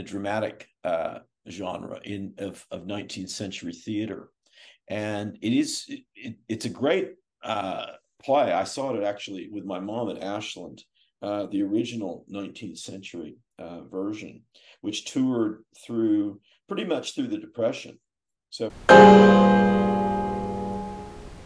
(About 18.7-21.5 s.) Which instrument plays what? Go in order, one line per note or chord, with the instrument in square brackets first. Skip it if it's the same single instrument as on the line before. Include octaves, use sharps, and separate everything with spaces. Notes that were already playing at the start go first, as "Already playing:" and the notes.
[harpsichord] A#1 G2 [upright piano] G#4 C5 G6